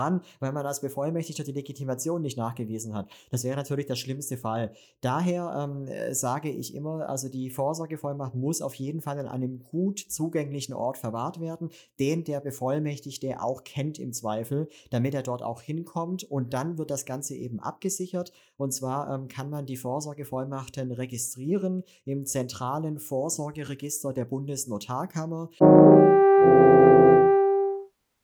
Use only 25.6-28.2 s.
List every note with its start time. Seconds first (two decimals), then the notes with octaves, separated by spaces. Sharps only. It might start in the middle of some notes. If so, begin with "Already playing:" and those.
Already playing: G#1 G#2 D#3 F#3
25.84 G4
26.40 F2 C#3 E3